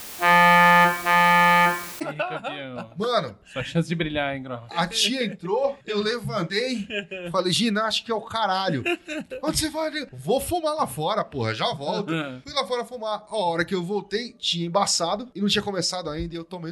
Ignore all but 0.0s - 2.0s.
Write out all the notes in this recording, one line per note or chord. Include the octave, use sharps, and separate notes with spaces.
F3
F3